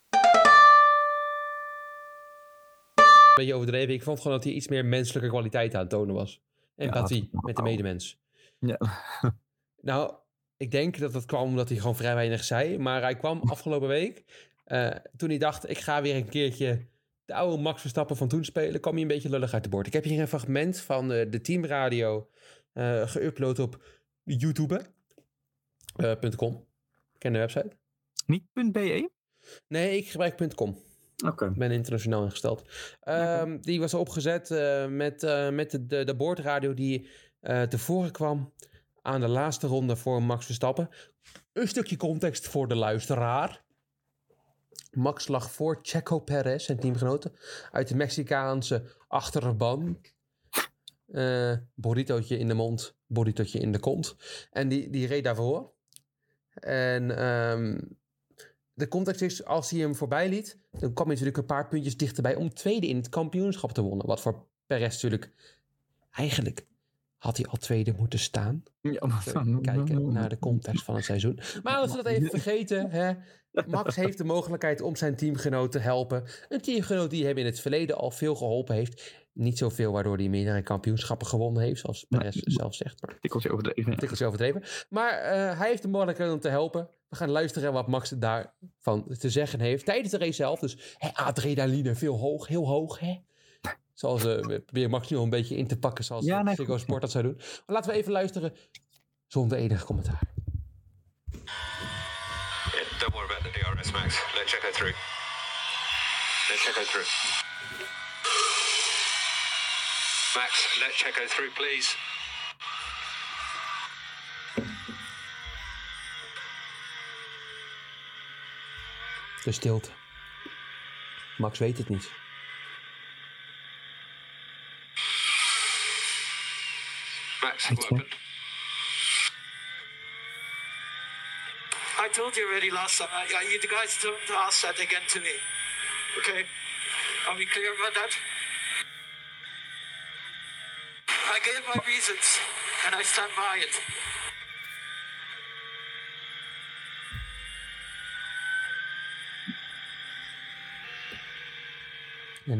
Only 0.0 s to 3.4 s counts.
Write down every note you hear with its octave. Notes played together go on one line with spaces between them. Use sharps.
G5
F5
E5
D5
D5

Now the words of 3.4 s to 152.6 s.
beetje overdreven. Ik vond gewoon dat hij iets meer menselijke kwaliteit aan het tonen was. Empathie met de medemens. Ja. Nou, ik denk dat dat kwam omdat hij gewoon vrij weinig zei. Maar hij kwam afgelopen week, eh, toen hij dacht, ik ga weer een keertje de oude Max Verstappen van toen spelen, kwam hij een beetje lullig uit de boord. Ik heb hier een fragment van eh, de teamradio eh geüpload op youtube.com. Ken de website? Niet .be? Nee, ik gebruik .com. Oké. Ik ben internationaal ingesteld. Ehm, die was opgezet eh, met, eh, met de, de, de boordradio die eh tevoren kwam aan de laatste ronde voor Max Verstappen. Een stukje context voor de luisteraar. Max lag voor Checo Perez, zijn teamgenoten, uit de Mexicaanse achterban. Burritootje in de mond, burritootje in de kont. En die, die reed daarvoor. En ehm, de context is, als hij hem voorbij liet, dan kwam hij natuurlijk een paar puntjes dichterbij om tweede in het kampioenschap te wonnen. Wat voor Perez natuurlijk, eigenlijk had hij al tweede moeten staan. Ja, maar dan- kijken naar de context van het seizoen. Maar als we dat even vergeten, hè, Max heeft de mogelijkheid om zijn teamgenoot te helpen. Een teamgenoot die hem in het verleden al veel geholpen heeft. Niet zoveel waardoor hij meerdere kampioenschappen gewonnen heeft, zoals Perez zelf zegt. Maar Tikkeltje overdreven. tikkeltje overdreven. Maar eh, hij heeft de mogelijkheid om te helpen. We gaan luisteren wat Max daarvan te zeggen heeft tijdens de race zelf. Dus hè, adrenaline veel hoog, heel hoog. Hè? Zoals eh, we proberen Max nu al een beetje in te pakken zoals Ja, nee, Ziggo. Sport dat zou doen. Maar laten we even luisteren zonder enig commentaar. Yeah, don't worry about the DRS, Max. Let Checo through. Let Checo through. Max, let Checo through, please. De stilte. Max weet het niet. Max, Thanks, what I told you already last time. I, I, you guys don't ask that again to me. Okay? Are we clear about that? I gave my reasons, and I stand by it. En